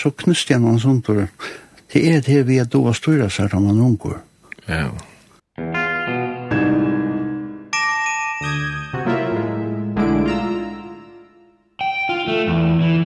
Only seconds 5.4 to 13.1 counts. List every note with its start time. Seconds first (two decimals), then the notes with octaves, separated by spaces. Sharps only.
5.58 E2
5.74 F4
6.08 B2
6.51 C2 G#2 E3 D#4 G#6 E7
7.73 A5 D6 A#6 D7 E7
8.06 D#7
8.41 D2 D#6 G6 G#6
8.93 C3 F#4
9.05 F#3 A#3 E4 F4 A#4 E5
9.32 A2 G#3
9.96 B1 D3 G#3 A3 E4 D7
10.26 F4 A#5 E6
11.81 G5
12.09 F4
12.27 A3
12.47 E2
12.81 E3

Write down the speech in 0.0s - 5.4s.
så knuste han han sånt, og Det er det vi er då å styra seg om han unger. Ja.